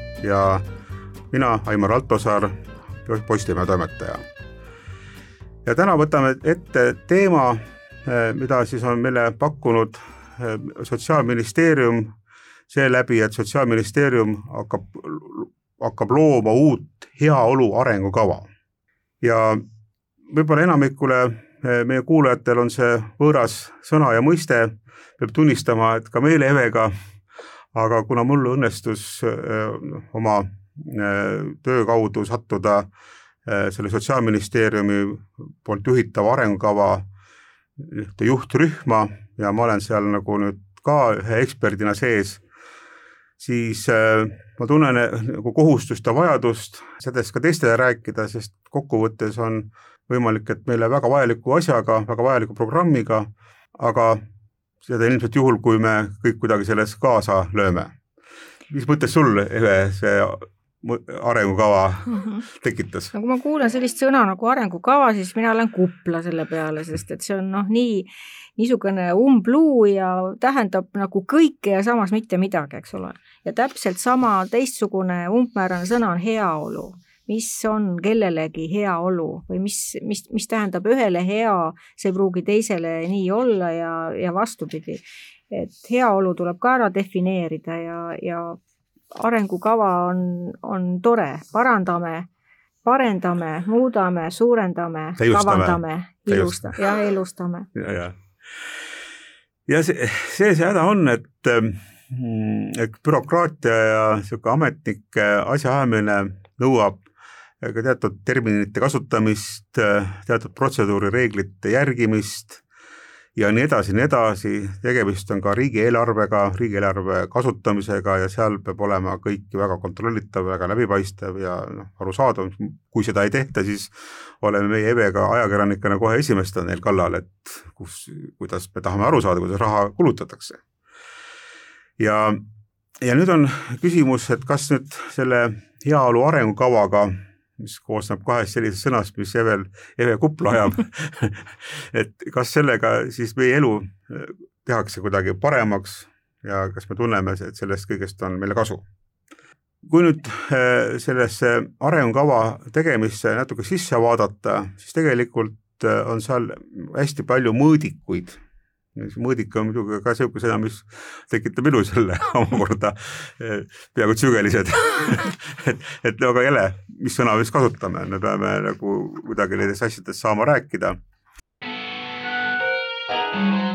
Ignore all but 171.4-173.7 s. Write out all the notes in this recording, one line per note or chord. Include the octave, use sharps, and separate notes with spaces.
B3 A4
F#5
A#4 C5
D4 E4 G#4 B4 D#5 F#5 A#5
D#3 G3 C#5
F#3 C5